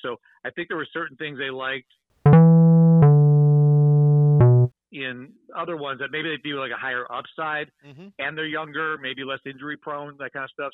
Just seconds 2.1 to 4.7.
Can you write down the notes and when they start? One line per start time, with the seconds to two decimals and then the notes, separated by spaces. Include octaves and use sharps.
2.26 D3
2.33 E3
3.02 D3
4.40 B2